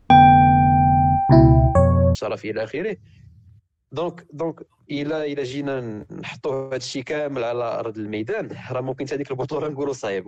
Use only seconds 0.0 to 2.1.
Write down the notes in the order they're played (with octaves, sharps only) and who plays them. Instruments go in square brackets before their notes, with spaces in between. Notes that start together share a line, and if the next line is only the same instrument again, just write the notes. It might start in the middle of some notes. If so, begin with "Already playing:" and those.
[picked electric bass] F1 D3 B3 [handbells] G5
[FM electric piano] C#2 B2 E4
[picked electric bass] F2 B2 [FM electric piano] C#5